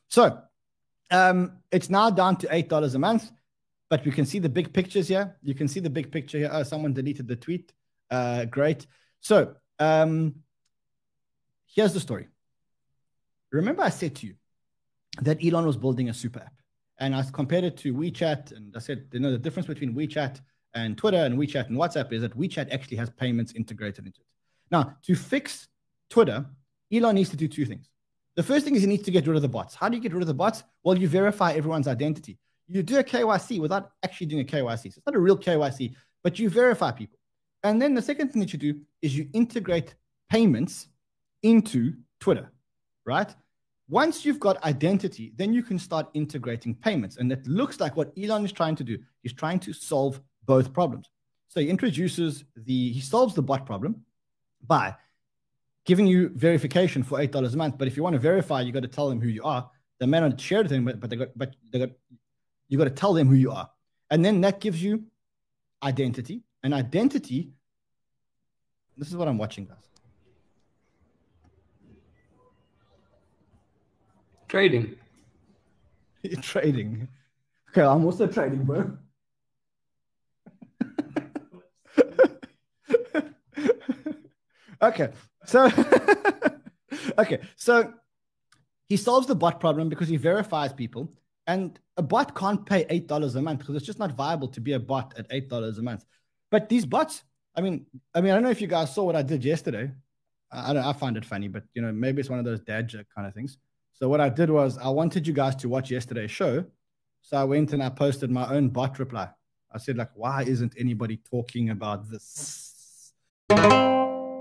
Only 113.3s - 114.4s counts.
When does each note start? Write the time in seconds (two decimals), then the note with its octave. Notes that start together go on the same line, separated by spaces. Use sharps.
113.50 G#3
113.57 E3
113.63 G#3
113.70 C4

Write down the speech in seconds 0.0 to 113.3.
So um, it's now down to $8 a month but we can see the big pictures here. You can see the big picture here. Oh, someone deleted the tweet. Uh, great. So um, here's the story. Remember, I said to you that Elon was building a super app, and I compared it to WeChat, and I said, you know, the difference between WeChat and Twitter and WeChat and WhatsApp is that WeChat actually has payments integrated into it. Now, to fix Twitter, Elon needs to do two things. The first thing is he needs to get rid of the bots. How do you get rid of the bots? Well, you verify everyone's identity you do a KYC without actually doing a KYC. So it's not a real KYC, but you verify people. And then the second thing that you do is you integrate payments into Twitter, right? Once you've got identity, then you can start integrating payments. And it looks like what Elon is trying to do. He's trying to solve both problems. So he introduces the, he solves the bot problem by giving you verification for $8 a month. But if you want to verify, you got to tell them who you are. They may not share the but, but they got, but they got, you got to tell them who you are. And then that gives you identity. And identity, this is what I'm watching, guys. Trading. trading. Okay, I'm also trading, bro. okay, so okay, so he solves the bot problem because he verifies people and a bot can't pay eight dollars a month because it's just not viable to be a bot at eight dollars a month. But these bots, I mean, I mean, I don't know if you guys saw what I did yesterday. I, I don't. I find it funny, but you know, maybe it's one of those dad joke kind of things. So what I did was I wanted you guys to watch yesterday's show. So I went and I posted my own bot reply. I said like, why isn't anybody talking about this?